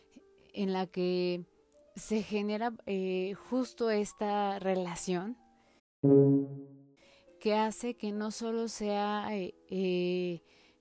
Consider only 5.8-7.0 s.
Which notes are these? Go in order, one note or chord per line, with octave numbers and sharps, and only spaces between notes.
C#3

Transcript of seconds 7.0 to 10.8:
que hace que no solo sea eh,